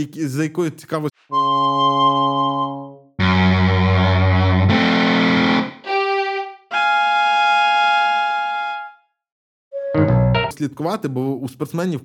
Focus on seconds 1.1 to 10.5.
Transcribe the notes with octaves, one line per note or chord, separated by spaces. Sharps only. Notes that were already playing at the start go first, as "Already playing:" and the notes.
C#3 C6
F#2
A3 C4
G4
F5 G#5
C#5
G#2 D#3
B1
A#4 E5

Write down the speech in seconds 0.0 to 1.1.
які, за якою цікаво